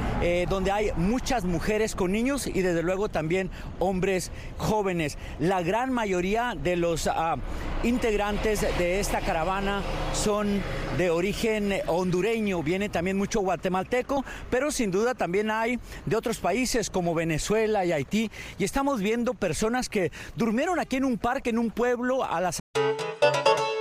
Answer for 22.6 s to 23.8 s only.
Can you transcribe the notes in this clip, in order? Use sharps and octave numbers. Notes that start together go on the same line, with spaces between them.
C#3 A3 C#4
E3 G#3
C#3 B3 D4
C#4 E4
E3 G#3 A4 C#5
A4 C#5